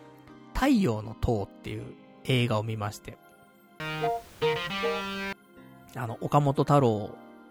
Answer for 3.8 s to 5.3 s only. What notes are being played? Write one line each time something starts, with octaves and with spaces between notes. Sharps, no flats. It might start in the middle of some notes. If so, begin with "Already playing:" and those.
Already playing: D#3
A#4 F5 A#5
D#3 A#4 F5 A#5
F3
G3
A#4 D#5 G#5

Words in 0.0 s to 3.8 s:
太陽の塔っていう映画を見まして、